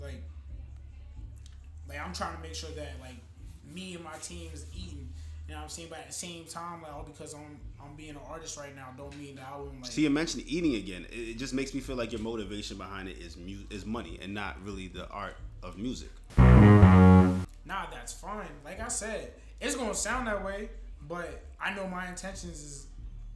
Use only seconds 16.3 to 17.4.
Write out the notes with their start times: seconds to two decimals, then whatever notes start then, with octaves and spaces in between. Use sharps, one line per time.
16.38 B1
16.57 G#2
16.82 F#2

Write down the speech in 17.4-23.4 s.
Nah, that's fine. Like I said, it's gonna sound that way, but I know my intentions is.